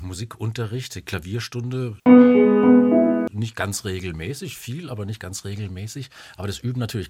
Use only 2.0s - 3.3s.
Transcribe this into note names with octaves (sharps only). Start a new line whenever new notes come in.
B3
G#3
B3
E4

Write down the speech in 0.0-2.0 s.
Musikunterricht, die Klavierstunde